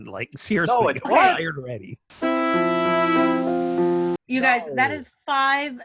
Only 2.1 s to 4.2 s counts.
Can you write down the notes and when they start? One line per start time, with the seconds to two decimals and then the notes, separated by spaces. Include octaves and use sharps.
2.22 C4 E4
2.53 F3
2.85 F3
3.16 C4
3.47 F4
3.78 F3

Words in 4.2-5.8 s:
You guys, that is five.